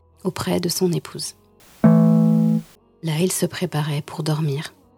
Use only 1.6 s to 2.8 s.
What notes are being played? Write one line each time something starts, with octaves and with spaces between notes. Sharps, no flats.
E3 A3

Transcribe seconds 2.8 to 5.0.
Là, il se préparait pour dormir,